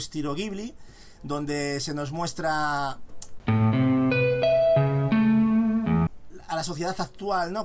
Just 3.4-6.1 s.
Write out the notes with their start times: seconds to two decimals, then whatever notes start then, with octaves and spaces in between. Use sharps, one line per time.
3.48 A2
3.73 C3
4.12 B4
4.43 E5
4.76 C#3
5.12 A3
5.86 E2